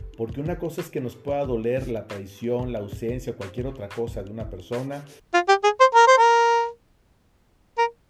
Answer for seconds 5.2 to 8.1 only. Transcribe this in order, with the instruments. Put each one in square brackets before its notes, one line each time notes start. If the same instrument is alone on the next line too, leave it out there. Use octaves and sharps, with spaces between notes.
[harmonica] F4
G4
G#4
C5
A#4
C5
A#4
A#4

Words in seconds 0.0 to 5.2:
Porque una cosa es que nos pueda doler la traición, la ausencia o cualquier otra cosa de una persona,